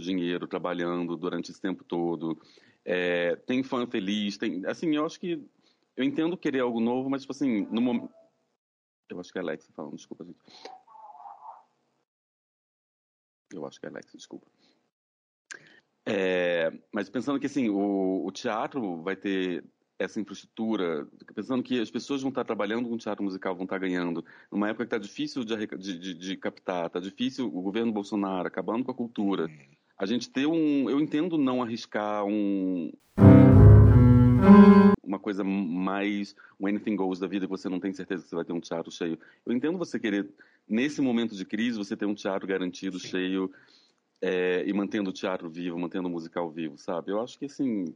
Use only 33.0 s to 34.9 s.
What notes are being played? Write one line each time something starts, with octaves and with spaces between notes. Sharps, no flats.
G2 C3
G#1 C#2
B2
G3 G#3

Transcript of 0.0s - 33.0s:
dinheiro, trabalhando durante esse tempo todo. É, tem fã feliz, tem. Assim, eu acho que. Eu entendo querer algo novo, mas, tipo assim, no momento. Eu acho que é Alexa falando, desculpa, gente. Eu acho que é Alexa, desculpa. É, mas pensando que assim, o, o teatro vai ter essa infraestrutura, pensando que as pessoas vão estar trabalhando com teatro musical, vão estar ganhando, numa época que está difícil de, de, de, captar, está difícil o governo Bolsonaro acabando com a cultura. A gente ter um. Eu entendo não arriscar um,